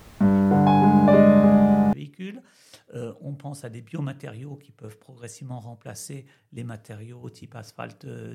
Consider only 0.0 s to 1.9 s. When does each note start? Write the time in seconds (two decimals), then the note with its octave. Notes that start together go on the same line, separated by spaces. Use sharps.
0.21 G2
0.51 D3
0.67 G#5
0.82 G#3
1.08 D5
1.13 G#3 D#5
1.44 G#3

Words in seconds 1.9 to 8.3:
véhicules. Euh, on pense à des biomatériaux qui peuvent progressivement remplacer les matériaux type asphalte euh,